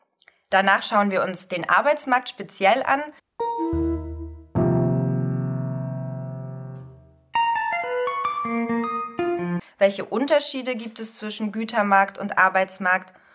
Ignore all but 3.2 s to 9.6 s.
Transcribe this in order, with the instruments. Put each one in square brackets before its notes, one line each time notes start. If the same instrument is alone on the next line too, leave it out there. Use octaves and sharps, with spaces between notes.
[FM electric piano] A#4 A#5
[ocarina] E4
[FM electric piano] D#2
[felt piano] D#2 C3 F3
[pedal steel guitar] A#5
A5
F5
B4
C#6
D6
A#3
A#3
D#6
F4
F3